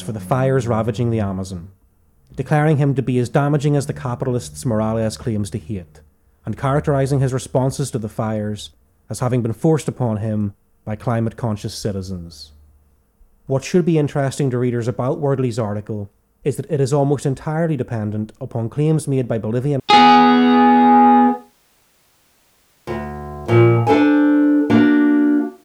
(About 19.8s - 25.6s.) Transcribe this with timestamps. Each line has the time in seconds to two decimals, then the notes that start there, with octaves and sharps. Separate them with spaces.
19.90 B3 G#4
22.87 D2
23.48 A#2 F3
23.87 D4 A4 C5 G#5
24.70 A#3 D4 F#4